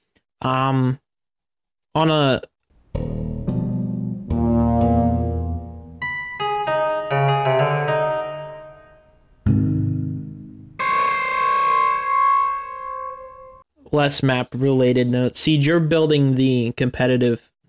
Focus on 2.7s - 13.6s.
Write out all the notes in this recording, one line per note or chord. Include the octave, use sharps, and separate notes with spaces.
D#1
B2 F3 G3
D#2 A#2
E2 B3
B5
G#4
D#4
C#3
G#4
C3
D3
D#4
G#2 C3 D#3
C5 C#5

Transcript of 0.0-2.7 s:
Um, on a